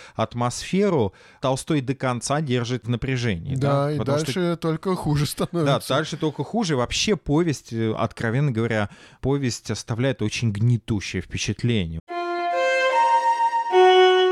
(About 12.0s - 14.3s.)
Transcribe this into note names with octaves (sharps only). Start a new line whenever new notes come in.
F4
C5
A#5
F#4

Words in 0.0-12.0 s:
атмосферу, Толстой до конца держит в напряжении. Да, и Потому что дальше только хуже да, становится. дальше только хуже. Вообще повесть, э, откровенно говоря, повесть оставляет очень гнетущее впечатление,